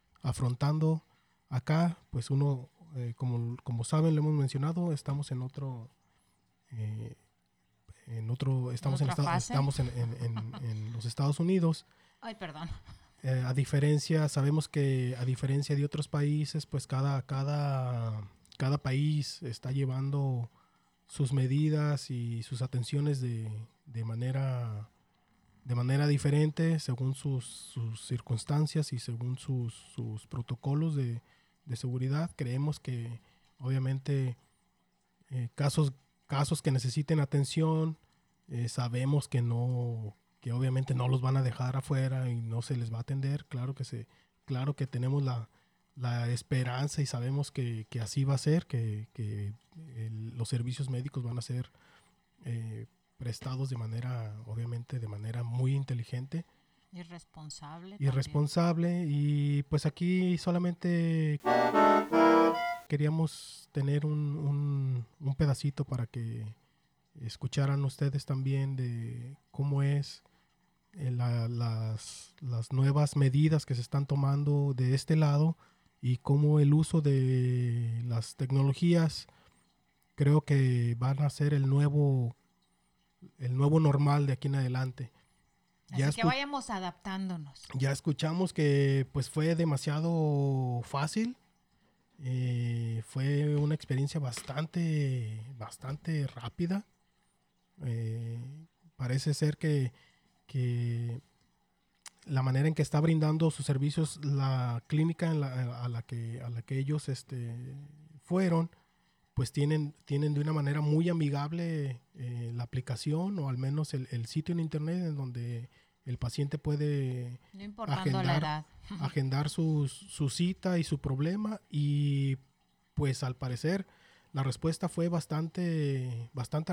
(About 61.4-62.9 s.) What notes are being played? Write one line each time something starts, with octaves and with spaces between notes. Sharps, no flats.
B2 A#3 D4 F#4 G4
G#3 A3 D4 D#4 F#4 A4
E3 G3 A#3 E4 A#4
F5 B5